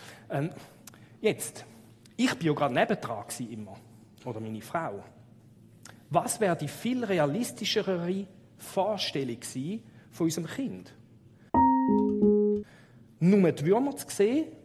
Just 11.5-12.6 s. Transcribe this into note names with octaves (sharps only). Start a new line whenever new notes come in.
C4 A#5
G#3
G#3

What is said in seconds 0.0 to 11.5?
Ähm, jetzt, ich war ja gerade nebendran immer, oder meine Frau. Was wäre die viel realistischere Vorstellung gewesen von unserem Kind?